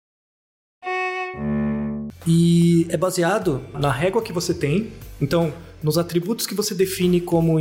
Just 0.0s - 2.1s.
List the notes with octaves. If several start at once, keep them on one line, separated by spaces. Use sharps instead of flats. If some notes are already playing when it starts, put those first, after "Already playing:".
F#4
D2